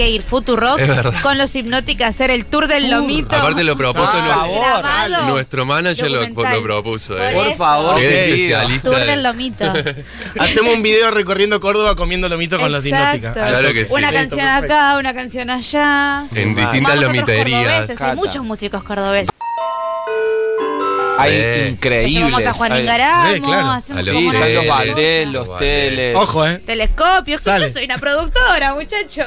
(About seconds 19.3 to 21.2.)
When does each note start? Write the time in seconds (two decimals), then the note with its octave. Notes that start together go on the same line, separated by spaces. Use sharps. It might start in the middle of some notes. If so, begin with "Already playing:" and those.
19.41 A#5
19.58 E5 C6
20.07 A4 F#6
20.58 D4 G4 B5 C6
20.80 B4 E6
20.99 G5 G#5 F6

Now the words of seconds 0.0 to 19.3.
que ir Futurock con los hipnóticos a hacer el tour del lomito. Aparte lo propuso Por nu- favor. Grabado. nuestro manager lo, lo propuso. Por eh. Por favor, Que especialista. Tour de- del lomito. Hacemos un video recorriendo Córdoba comiendo lomito con los Exacto. hipnóticas. Claro que sí. Una canción acá, una canción allá. En distintas Vamos Hay muchos músicos cordobeses.